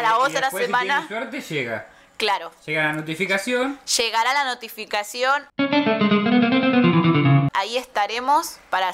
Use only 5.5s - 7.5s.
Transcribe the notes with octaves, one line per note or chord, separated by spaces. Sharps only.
C#4
D4
A3
G#3
G#3
A#3
B3
A#3
C4
C4
B3
F3
E3
E3
D3
C#3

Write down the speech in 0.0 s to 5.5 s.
la y- y otra después, si semana. tienen suerte, llega. Claro, Llega la notificación. llegará la notificación.